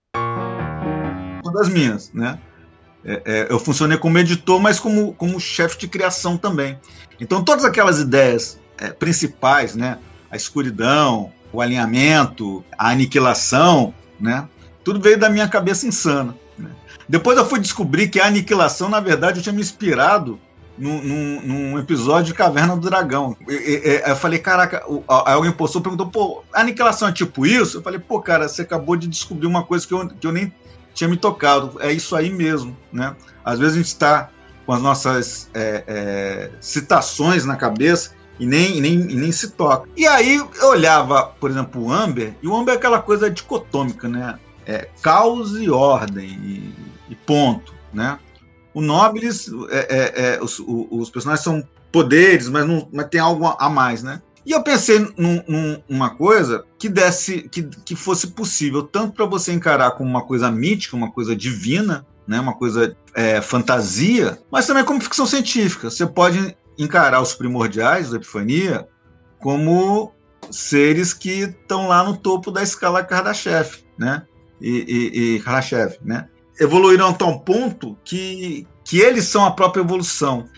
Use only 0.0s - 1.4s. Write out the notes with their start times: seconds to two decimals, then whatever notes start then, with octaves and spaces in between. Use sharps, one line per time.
0.14 A#2 C#6
0.36 F#3 A#3
0.59 D#2
0.82 D#3 F#3
1.04 F#2